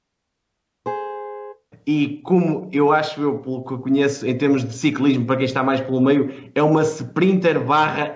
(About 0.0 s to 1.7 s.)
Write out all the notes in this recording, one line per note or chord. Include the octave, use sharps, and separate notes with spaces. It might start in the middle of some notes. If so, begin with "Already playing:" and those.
G#4 C5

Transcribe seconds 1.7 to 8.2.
e como eu acho eu, pelo que eu conheço em termos de ciclismo, para quem está mais pelo meio, é uma sprinter barra